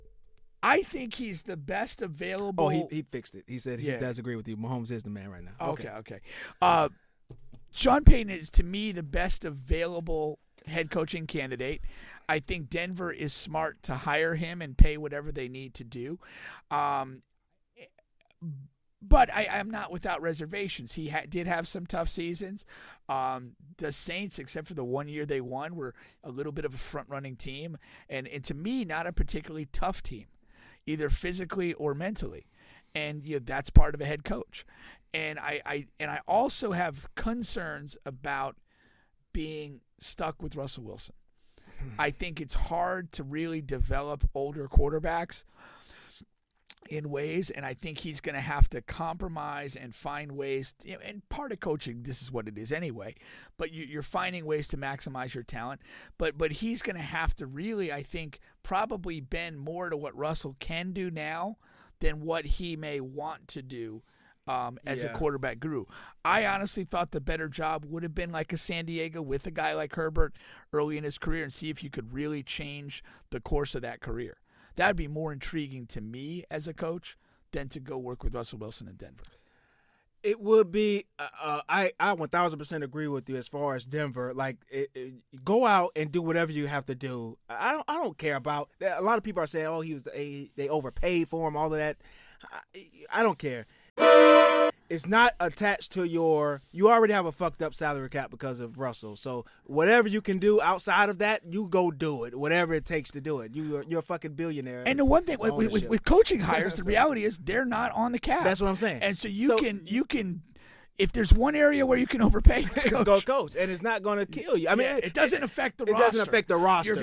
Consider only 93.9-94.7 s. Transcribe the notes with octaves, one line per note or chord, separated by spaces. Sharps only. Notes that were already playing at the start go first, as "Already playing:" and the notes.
D#4 B4 D5 E5 C6